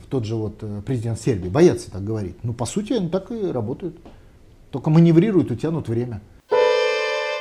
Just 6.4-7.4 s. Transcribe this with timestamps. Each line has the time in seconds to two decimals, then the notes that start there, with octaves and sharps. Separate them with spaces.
6.51 A4 B4 C5 D5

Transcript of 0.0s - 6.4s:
Тот же вот э, президент Сербии боятся так говорить. Ну, по сути, они так и работают. Только маневрируют и тянут время.